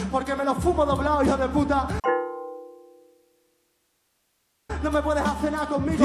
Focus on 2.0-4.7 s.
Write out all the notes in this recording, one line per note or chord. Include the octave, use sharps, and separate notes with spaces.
D#4 F4 A#4 B4 G5 C6